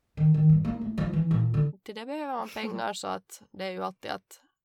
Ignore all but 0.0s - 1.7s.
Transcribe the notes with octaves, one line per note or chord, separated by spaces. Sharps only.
D#3
D#3
G2
A#3
A3
F3
E3
A#2
D3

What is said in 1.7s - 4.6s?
till det behöver man pengar så att det är ju alltid att